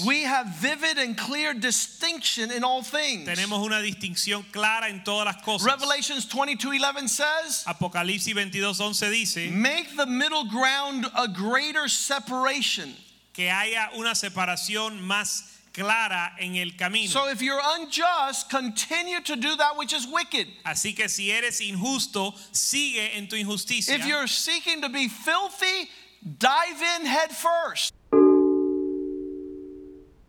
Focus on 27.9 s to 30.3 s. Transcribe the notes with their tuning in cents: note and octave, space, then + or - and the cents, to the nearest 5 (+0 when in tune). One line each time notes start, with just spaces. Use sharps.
D4 +0 F#4 +35 A4 +0